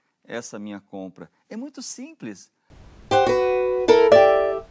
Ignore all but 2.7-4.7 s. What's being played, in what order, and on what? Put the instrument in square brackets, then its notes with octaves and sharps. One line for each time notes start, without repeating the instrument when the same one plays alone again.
[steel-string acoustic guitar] G4 C5 F#5
F#4 B4
E4 A4 A#4
[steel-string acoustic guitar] G4 E5 [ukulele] D5